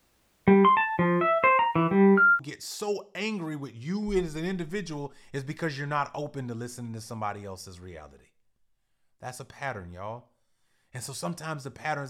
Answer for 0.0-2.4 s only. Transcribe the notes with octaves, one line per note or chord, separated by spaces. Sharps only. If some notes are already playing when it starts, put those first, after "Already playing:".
G3
C6
A5
F3
E5
C5
A#5
E3
G3
F6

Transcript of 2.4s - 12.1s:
get so angry with you as an individual is because you're not open to listening to somebody else's reality. That's a pattern, y'all. And so sometimes the patterns